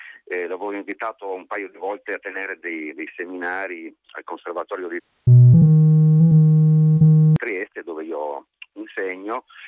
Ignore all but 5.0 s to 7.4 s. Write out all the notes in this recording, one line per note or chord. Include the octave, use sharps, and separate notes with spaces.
B2
E3
D#3
E3
D#3
D#3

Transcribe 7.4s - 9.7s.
Trieste dove io insegno